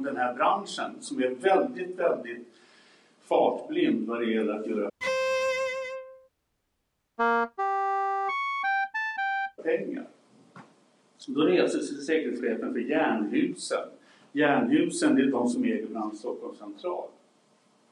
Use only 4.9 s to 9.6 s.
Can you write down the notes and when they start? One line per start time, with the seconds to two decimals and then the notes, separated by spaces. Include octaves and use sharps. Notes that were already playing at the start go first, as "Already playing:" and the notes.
5.01 C5
7.19 A#3
7.58 G4
8.29 C#6
8.64 G5
8.94 A5
9.18 G5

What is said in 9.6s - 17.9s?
pengar. Då reser sig säkerhetschefen för järnhusen. Järnhusen, det är de som äger bland Stockholms central.